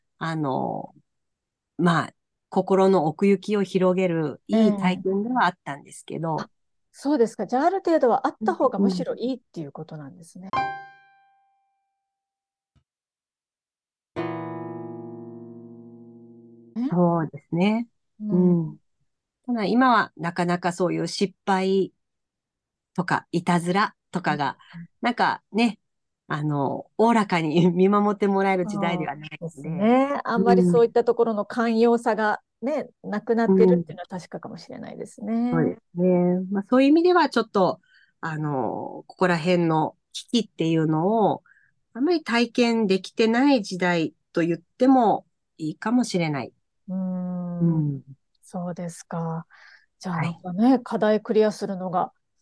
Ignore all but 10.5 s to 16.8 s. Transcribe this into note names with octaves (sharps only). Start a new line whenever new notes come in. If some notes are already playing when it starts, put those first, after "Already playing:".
G5 C6
A#2 E3 B3